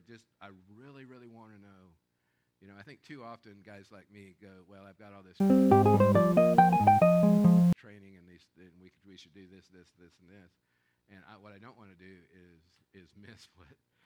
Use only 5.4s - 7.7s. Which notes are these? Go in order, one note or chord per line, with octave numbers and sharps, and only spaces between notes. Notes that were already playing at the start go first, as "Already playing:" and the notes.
Already playing: G3
C4
G#2 G4
G#4
G3
C5
F3 D5
A#3 D#5
F3 G5
G#5
G#2
G5
F3 D#5
G#3
F3